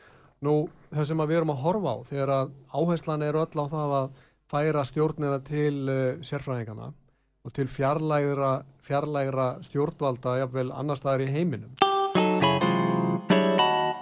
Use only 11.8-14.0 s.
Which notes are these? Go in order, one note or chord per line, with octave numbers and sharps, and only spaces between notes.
G4
F#3 D#4 G#4 A4
F#2 C#3 E4 G#4 C#5 B5
C3 E3 F#3 G#3 F4 C5
F#3 G3 D4 E4 G#4 C#5
D#2 F#4 D#5 F#5 A5 B5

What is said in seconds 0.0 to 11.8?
Nú, það sem við erum að horfa á þegar að áherslan er öll á það að færa stjórnina til uh, sérfræðingana og til fjarlægra, fjarlægra stjórnvalda jafnvel annar staðar í heiminum.